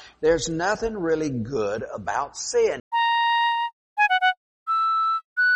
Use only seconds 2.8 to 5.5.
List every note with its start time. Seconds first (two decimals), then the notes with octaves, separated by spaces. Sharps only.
2.92 A#5
3.98 G#5
4.10 F#5
4.21 F#5
4.68 E6
5.37 F#6